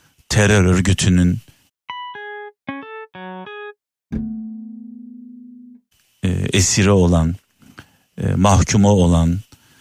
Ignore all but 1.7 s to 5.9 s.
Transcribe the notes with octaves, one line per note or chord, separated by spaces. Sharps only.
B5
G#4
C#4
A4
F#3
G#4
A3 B3